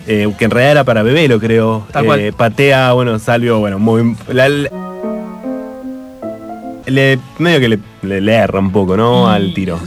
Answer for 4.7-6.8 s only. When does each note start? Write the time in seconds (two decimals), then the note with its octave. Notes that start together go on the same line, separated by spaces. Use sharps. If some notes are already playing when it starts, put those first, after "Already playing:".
Already playing: F#3 D#5
5.03 A3
5.43 C4
5.82 C4
6.22 A2 E5
6.49 F5
6.62 C4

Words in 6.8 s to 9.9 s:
medio que le, erra un poco, ¿no? Al tiro.